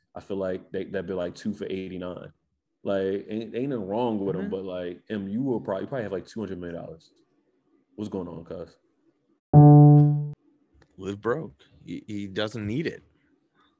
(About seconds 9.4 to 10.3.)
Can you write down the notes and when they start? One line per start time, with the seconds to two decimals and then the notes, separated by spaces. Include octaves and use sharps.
9.53 D3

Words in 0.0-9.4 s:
I feel like they that be like two for eighty nine. Like ain't, ain't nothing wrong with them, Mhm. but like M, you will probably you probably have like two hundred million dollars. What's going on, cuz?